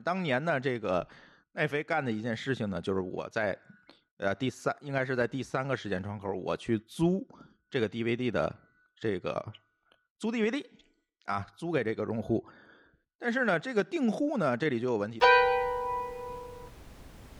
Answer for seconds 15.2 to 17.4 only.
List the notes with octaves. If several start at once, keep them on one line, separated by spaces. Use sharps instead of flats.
A#4 B4 G5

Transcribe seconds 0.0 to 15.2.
当年呢，这个奈飞干的一件事情呢，就是我在。呃，第三应该是在第三个时间窗口，我去租 这个 DVD 的 这个 租 DVD 啊，租给这个用户。但是呢，这个订户呢，这里就有问题。